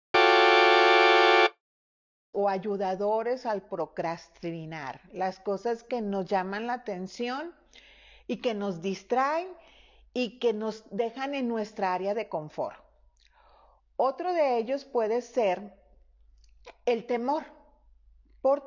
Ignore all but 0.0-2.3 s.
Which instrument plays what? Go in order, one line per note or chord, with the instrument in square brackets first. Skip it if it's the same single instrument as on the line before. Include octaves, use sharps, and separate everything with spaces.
[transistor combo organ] F4 F#4 A4 C#5 G5 D6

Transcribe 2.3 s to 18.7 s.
o ayudadores al procrastinar, las cosas que nos llaman la atención y que nos distraen y que nos dejan en nuestra área de confort. Otro de ellos puede ser el temor. Por